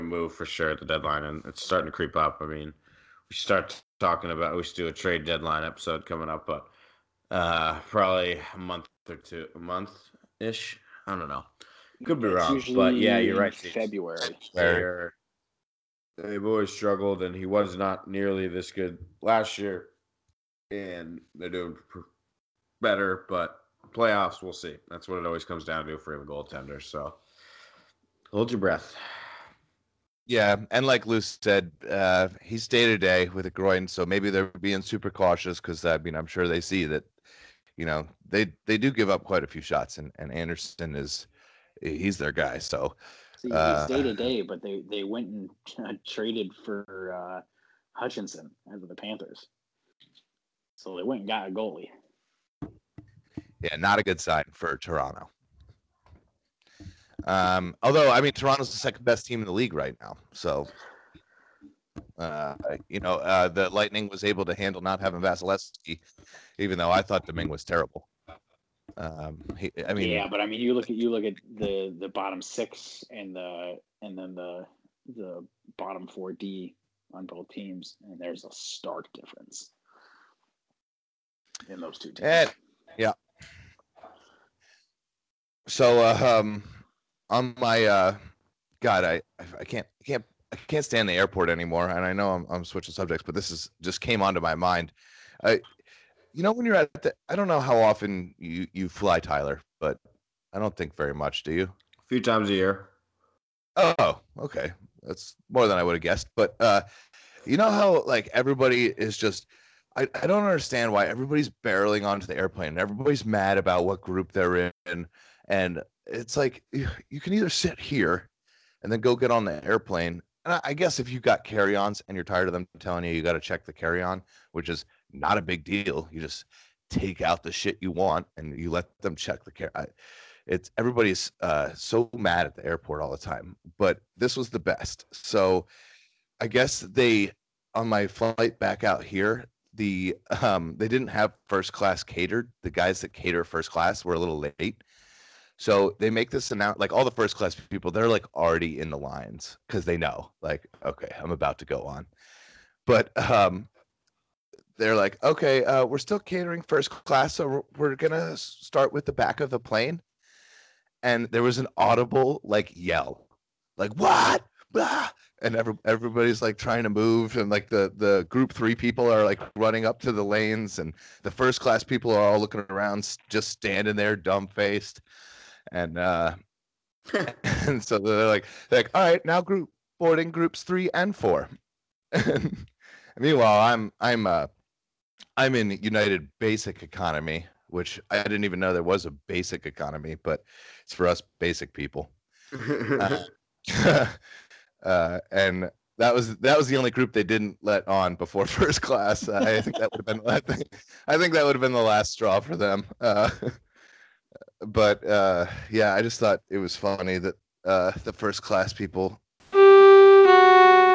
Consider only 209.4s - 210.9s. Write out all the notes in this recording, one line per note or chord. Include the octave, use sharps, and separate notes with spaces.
G4
F#4